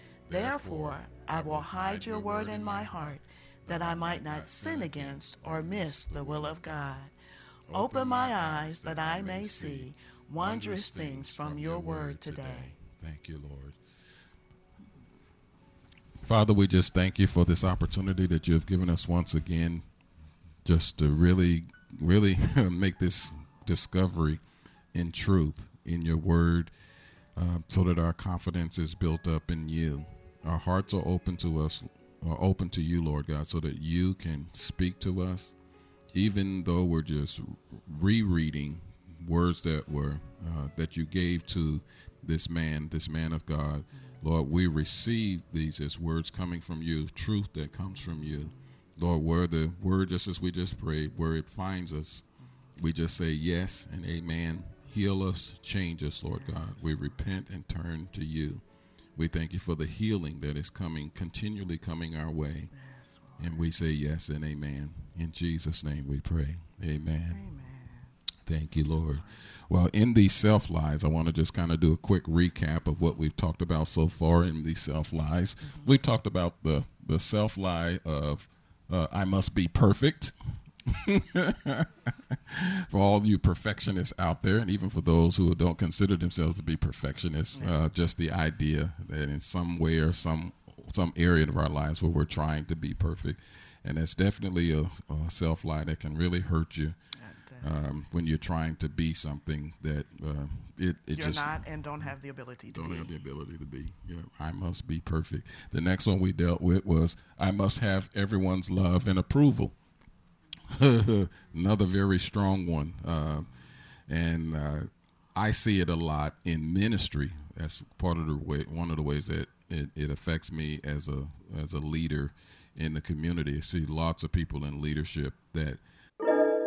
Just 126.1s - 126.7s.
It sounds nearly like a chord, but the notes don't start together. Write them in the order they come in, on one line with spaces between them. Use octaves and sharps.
A4 E4 B4 D#5 D4